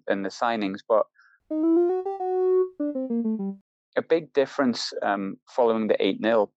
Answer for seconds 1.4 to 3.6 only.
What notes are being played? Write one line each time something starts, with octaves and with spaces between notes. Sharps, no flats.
D#4
E4
F4
F#4
G4
F#4
D4
C4
A#3
A3
G3